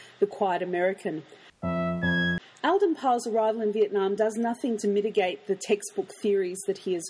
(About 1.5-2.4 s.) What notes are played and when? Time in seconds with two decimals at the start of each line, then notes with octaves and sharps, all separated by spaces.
1.63 F2 E5
2.03 F2 G#6